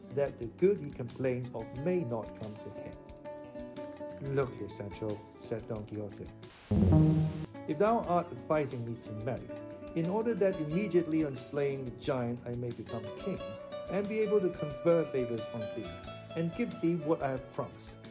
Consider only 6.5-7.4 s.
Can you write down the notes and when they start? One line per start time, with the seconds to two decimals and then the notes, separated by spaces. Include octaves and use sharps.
6.71 G#2
6.76 E2
6.82 F#2
6.87 F2
6.92 D#3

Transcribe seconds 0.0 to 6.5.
that the good he complains of may not come to him. Look here, Sancho, said Don Quixote.